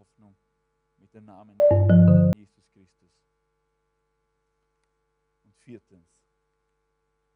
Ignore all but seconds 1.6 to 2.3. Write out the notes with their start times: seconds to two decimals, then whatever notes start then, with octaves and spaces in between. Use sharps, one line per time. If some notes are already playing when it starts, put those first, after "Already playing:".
Already playing: D5
1.71 G2
1.90 F3
2.08 D3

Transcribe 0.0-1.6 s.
Hoffnung mit dem Namen